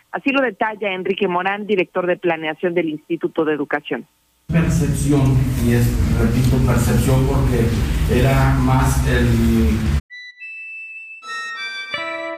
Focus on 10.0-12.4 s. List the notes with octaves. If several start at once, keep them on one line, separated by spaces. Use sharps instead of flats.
B6
E7
E6 A#6
D6 G6
E4 D5 E6 B6